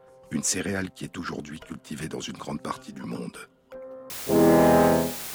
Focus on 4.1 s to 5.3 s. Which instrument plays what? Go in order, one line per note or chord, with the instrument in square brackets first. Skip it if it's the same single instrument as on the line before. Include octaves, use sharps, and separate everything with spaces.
[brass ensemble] E2 C3 G#3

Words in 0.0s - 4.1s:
une céréale qui est aujourd'hui cultivée dans une grande partie du monde.